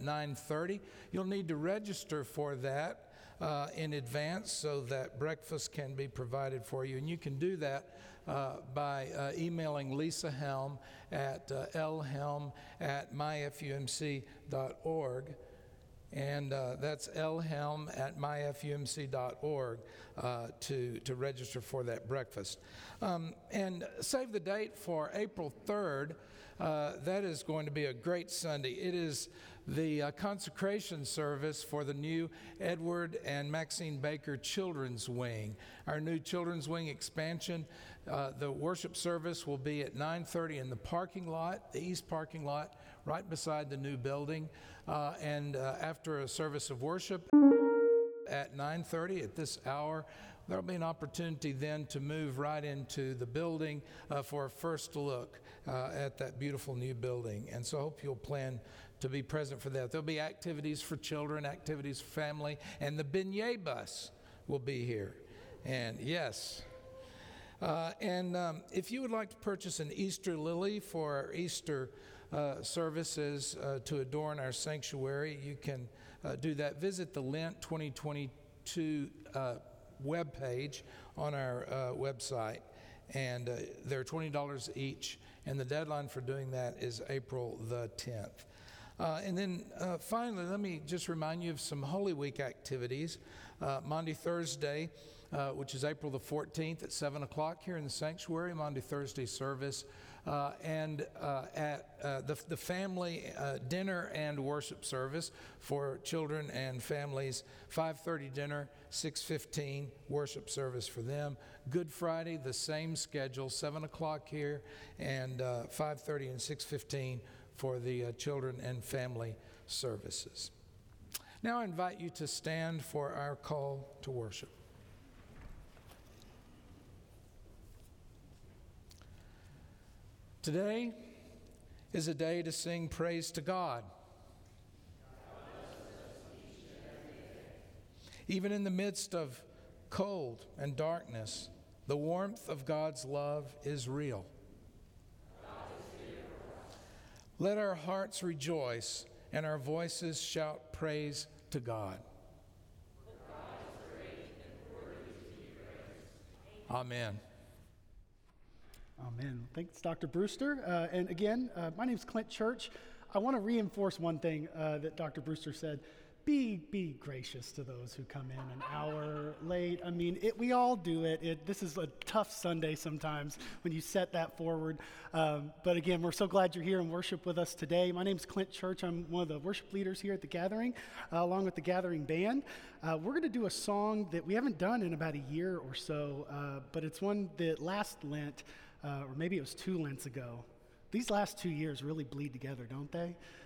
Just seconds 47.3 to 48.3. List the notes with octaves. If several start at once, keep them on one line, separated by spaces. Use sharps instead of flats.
D4
C#4
A#4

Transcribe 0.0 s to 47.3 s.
9:30. You'll need to register for that uh, in advance so that breakfast can be provided for you. And you can do that uh, by uh, emailing Lisa Helm at uh, lhelm at myfumc.org. And uh, that's lhelm at myfumc.org uh, to, to register for that breakfast. Um, and save the date for April 3rd. Uh, that is going to be a great Sunday. It is the uh, consecration service for the new Edward and Maxine Baker Children's Wing. Our new Children's Wing expansion. Uh, the worship service will be at 9:30 in the parking lot, the east parking lot, right beside the new building. Uh, and uh, after a service of worship